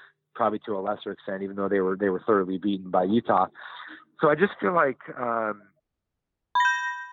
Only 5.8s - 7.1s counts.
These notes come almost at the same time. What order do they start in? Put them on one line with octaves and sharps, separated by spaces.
B5 A#6 G6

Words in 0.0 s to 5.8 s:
probably to a lesser extent, even though they were they were thoroughly beaten by Utah. So I just feel like um,